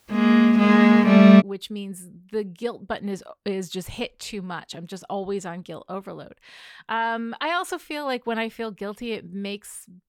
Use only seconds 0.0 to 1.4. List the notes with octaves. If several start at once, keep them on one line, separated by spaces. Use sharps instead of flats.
G#3 A#3
G#3 A#3
G3 A3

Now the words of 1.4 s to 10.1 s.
which means the guilt button is is just hit too much. I'm just always on guilt overload. Um, I also feel like when I feel guilty, it makes